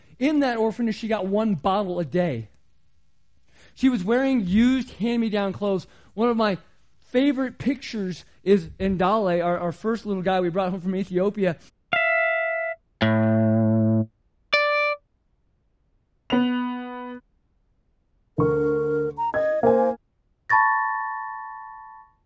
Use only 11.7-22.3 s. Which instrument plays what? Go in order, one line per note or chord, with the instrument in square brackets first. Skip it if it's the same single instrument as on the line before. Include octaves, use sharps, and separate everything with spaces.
[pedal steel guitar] E5 F5
[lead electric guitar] A2
D5
[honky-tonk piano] B3 F7
[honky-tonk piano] D2 C#6 [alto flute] A#4
[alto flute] A#5
[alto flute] D#5 [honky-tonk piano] G#6
[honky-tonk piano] A#3 G#5 [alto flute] C5
[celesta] A5 B5 C#6 A6 A#6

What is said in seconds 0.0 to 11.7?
in that orphanage she got one bottle a day. She was wearing used hand me down clothes. One of my favorite pictures is Ndale, our, our first little guy we brought home from Ethiopia.